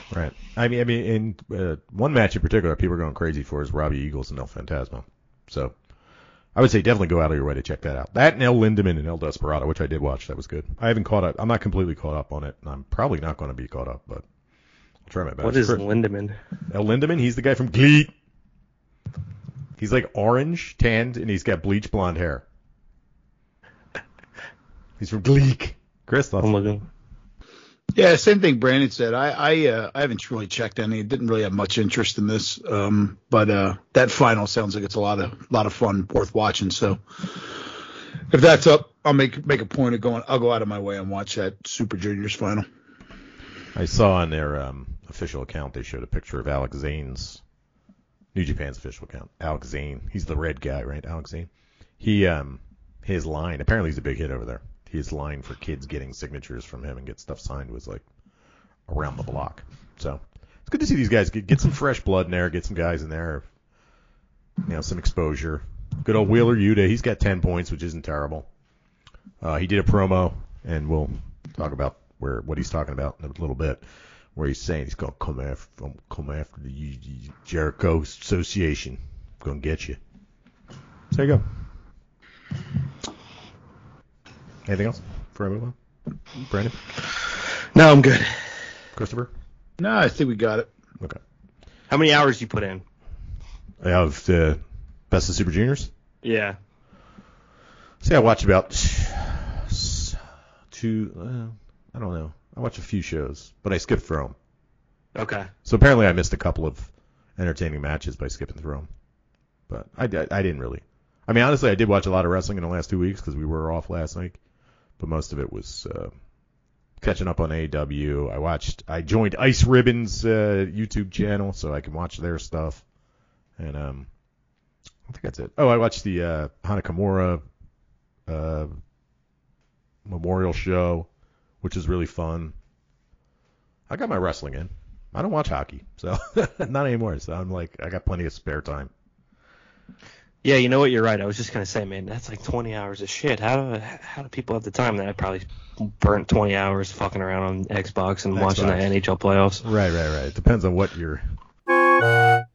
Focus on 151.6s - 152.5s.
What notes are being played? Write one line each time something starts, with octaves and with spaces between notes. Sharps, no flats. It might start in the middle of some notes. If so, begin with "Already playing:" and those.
C4 F4 G#5 C#6
A#2 F#5